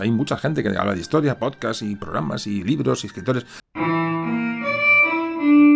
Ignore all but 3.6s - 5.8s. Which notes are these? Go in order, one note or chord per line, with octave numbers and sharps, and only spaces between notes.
E3
A#3
D5
E4
D4